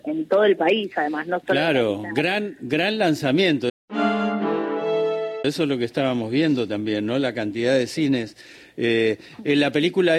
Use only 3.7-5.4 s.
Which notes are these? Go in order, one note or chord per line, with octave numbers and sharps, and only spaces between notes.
G#3 A3 D4 F5
D3 E3 G4
A4 E5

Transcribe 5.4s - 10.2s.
eso es lo que estábamos viendo también, ¿no? La cantidad de cines. Eh, la película